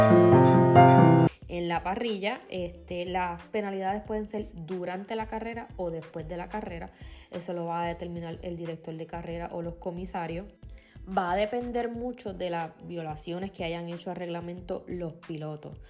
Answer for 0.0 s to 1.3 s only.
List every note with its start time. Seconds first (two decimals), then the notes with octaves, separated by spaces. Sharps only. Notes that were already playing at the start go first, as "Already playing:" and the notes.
Already playing: A2 D#5
0.10 F3
0.32 C3
0.54 F3
0.75 C3 F5
0.98 E3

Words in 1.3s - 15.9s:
en la parrilla. Este, las penalidades pueden ser durante la carrera o después de la carrera, eso lo va a determinar el director de carrera o los comisarios va a depender mucho de las violaciones que hayan hecho al reglamento los pilotos.